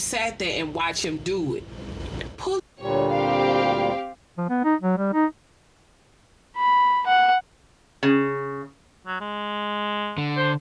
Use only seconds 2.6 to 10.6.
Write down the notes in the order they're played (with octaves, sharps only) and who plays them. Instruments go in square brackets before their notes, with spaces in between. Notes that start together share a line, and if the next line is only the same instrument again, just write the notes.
[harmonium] D2 A#2 G3 [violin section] C#5
[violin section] C4 G4 F5
[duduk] F3
B3
D#4
F#3
G3
D#4
[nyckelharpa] B5
F#5
[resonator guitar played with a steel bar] C#3
[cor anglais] F#3
G#3
[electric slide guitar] D3
[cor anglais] C5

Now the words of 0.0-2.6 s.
sat there and watched him do it. Pull